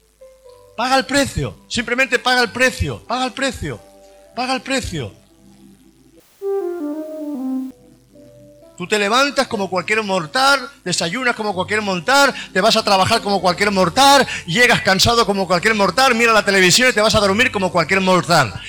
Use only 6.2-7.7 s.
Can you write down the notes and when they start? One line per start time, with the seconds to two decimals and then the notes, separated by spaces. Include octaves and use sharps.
6.41 G4
6.61 F4
6.80 D4
6.93 D#4
7.07 D#4
7.20 D4
7.35 B3
7.39 C4